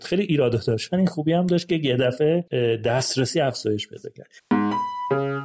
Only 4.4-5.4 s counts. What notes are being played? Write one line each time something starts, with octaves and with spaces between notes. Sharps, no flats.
G#2
B5
C#3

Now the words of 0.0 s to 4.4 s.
خیلی ایراد داشت. این خوبی هم داشت که یه دفعه دسترسی افزایش پیدا کرد.